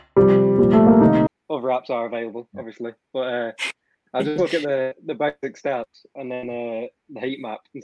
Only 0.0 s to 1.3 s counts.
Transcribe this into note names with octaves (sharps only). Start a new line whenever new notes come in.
C3 F3 G3
A#2 F3 G3
A3
A#3
C3 D#3 D#4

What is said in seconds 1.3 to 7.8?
Other apps are available, obviously. But uh, I just look at the, the basic stats and then uh, the heat map and